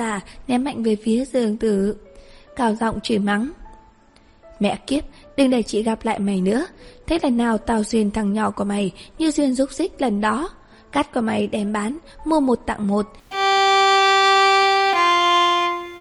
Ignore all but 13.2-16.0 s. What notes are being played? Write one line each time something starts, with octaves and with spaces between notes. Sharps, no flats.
G4
F4